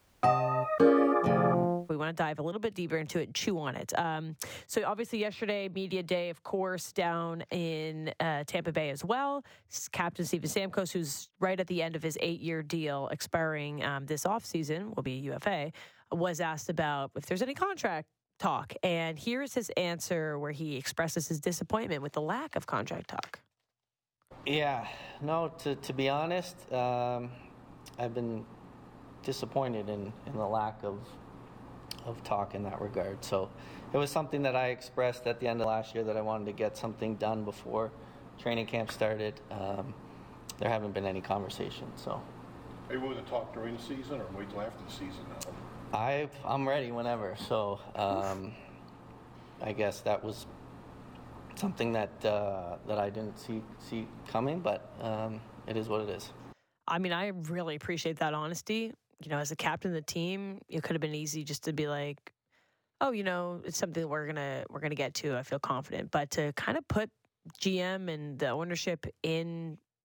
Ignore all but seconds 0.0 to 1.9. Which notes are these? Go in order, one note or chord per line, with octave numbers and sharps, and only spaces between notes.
C3 D#5 F#5 A5
C#4 F4 G#4 A#4 D5
D2 C3 F3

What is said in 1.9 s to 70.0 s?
We want to dive a little bit deeper into it and chew on it. Um, so, obviously, yesterday, Media Day, of course, down in uh, Tampa Bay as well. Captain Steven Stamkos, who's right at the end of his eight year deal expiring um, this offseason, will be UFA, was asked about if there's any contract talk. And here's his answer where he expresses his disappointment with the lack of contract talk. Yeah, no, to, to be honest, um, I've been disappointed in, in the lack of of talk in that regard. So it was something that I expressed at the end of last year that I wanted to get something done before training camp started. Um, there haven't been any conversations. So. Are you willing to talk during the season or wait till after the season now? I I'm ready whenever. So um, I guess that was something that uh, that I didn't see see coming, but um, it is what it is. I mean, I really appreciate that honesty. You know, as a captain of the team, it could have been easy just to be like, oh, you know, it's something we're gonna we're gonna get to. I feel confident, but to kind of put GM and the ownership in,